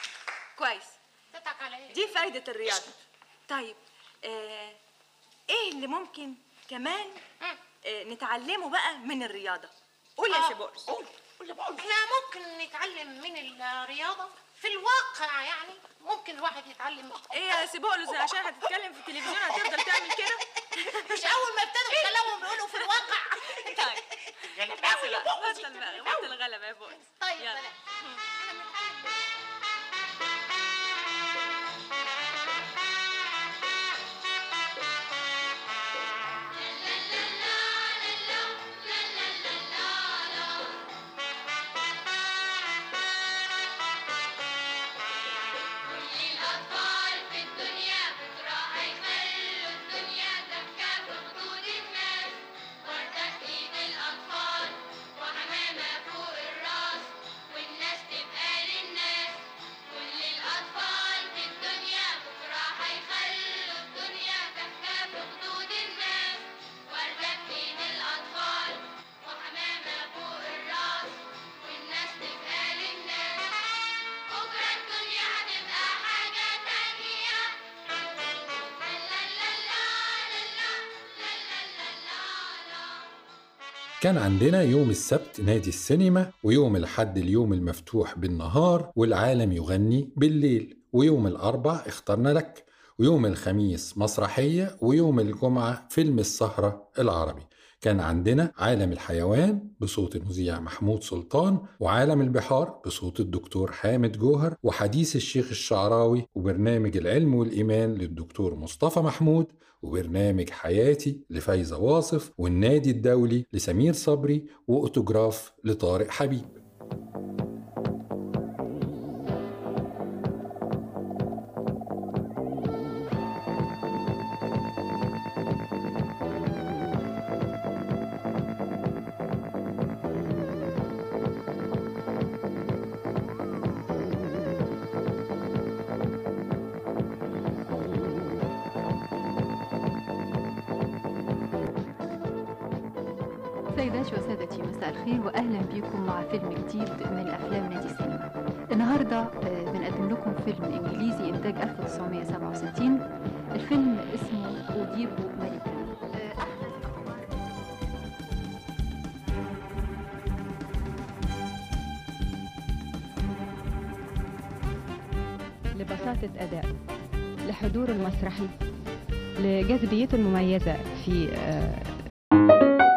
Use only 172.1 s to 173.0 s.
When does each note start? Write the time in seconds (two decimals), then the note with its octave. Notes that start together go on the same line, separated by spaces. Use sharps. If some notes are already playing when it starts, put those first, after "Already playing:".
172.31 G#2
172.49 D#5
172.61 C#4
172.79 F#5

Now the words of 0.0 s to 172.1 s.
كويس. تضحك على إيه؟ دي فايدة الرياضة. طيب آه إيه اللي ممكن كمان آه نتعلمه بقى من الرياضة؟ قول يا آه، سيبورس قول. قول بقول إحنا ممكن نتعلم من الرياضة في الواقع يعني ممكن الواحد يتعلم. إيه يا سيبولوس عشان هتتكلم في التلفزيون هتفضل تعمل كده؟ مش أول ما ابتدوا يتكلموا بيقولوا في الواقع. طيب. بطل بقى بطل غلبة يا بوز طيب يلا. بلاش. الأطفال كان عندنا يوم السبت نادي السينما ويوم الحد اليوم المفتوح بالنهار والعالم يغني بالليل ويوم الأربع اخترنا لك. ويوم الخميس مسرحية ويوم الجمعة فيلم السهرة العربي. كان عندنا عالم الحيوان بصوت المذيع محمود سلطان وعالم البحار بصوت الدكتور حامد جوهر وحديث الشيخ الشعراوي وبرنامج العلم والإيمان للدكتور مصطفى محمود وبرنامج حياتي لفايزة واصف والنادي الدولي لسمير صبري وأوتوجراف لطارق حبيب. لجاذبيته المميزة في آه،